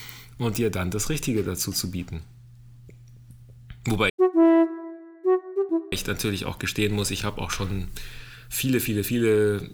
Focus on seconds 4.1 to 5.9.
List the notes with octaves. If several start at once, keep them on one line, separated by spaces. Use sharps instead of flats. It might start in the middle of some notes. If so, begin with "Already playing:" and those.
F#4
E4
F#4
G4
E4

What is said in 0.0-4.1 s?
und dir dann das Richtige dazu zu bieten. Wobei